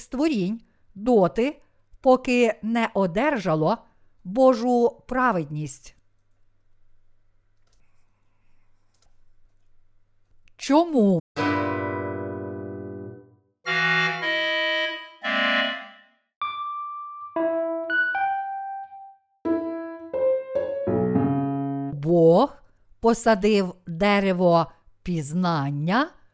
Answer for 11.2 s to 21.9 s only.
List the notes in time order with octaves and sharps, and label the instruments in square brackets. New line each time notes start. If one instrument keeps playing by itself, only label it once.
[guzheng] G2 A#2 B3 E4 D#5 C6
[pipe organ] E3 F#4 F5 F6 A#6
E4 D#5
G#3 A#3 C4 D5 E5
[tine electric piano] D6
E4
F#6
G5
[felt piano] E4
C5
C#5
B1
C#3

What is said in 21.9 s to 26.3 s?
Бог посадив дерево пізнання,